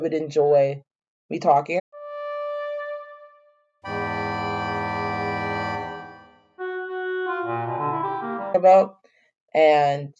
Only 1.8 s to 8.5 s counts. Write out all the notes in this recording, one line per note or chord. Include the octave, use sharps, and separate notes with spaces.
D5
E2 G#2 D5 G5 B5
F#4
F#4
F4
A#2
B2
D3
E4
G4
A#3
G3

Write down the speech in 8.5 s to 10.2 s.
about. And,